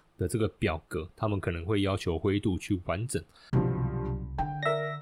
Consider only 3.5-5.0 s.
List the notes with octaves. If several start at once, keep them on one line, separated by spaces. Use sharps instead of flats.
C2 G2 B2 D3 F3 F#3
D3 G5
A#4 D5 E5 A#6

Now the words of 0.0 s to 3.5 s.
的这个表格，他们可能会要求灰度去完整